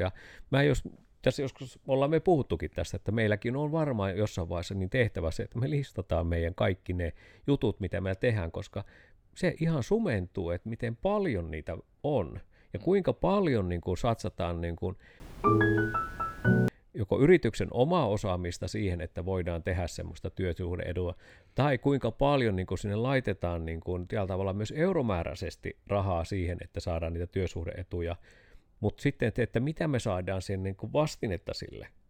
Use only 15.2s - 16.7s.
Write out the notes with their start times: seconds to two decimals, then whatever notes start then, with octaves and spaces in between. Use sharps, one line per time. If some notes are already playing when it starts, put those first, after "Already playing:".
15.44 A2 G#3 D6
15.61 G#6
15.77 F#6
15.94 E6
16.20 E6
16.45 B2 F#3 A3 F#6